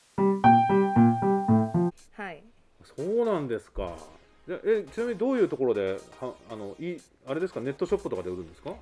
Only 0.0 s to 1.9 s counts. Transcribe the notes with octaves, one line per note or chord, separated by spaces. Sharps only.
G3
A#2 G5
G3
A#2
G3
A2
F3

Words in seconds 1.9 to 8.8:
はい、そうなんですかえちなみにどういうところではあのいあれですか？ネットショップとかで売るんですか？